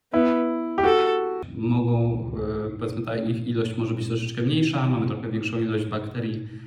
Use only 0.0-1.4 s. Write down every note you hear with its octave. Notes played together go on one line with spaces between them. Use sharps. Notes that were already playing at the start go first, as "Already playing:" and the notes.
B3 E4
G4
F#4 A4